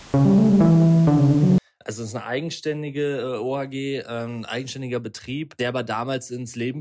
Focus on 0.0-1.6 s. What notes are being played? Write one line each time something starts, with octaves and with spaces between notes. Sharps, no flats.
C#3
G3
A3
G3
E3
D3
C#3
D3
F#3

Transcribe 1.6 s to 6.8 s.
also es ist eine eigenständige äh, OAG, ähm, eigenständiger Betrieb, der aber damals ins Leben